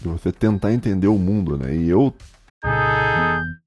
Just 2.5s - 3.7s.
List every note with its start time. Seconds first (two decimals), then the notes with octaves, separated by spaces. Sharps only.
2.64 C2 A#2 C#3 D#4 G#4 A4 G6
3.14 F1 E3 B3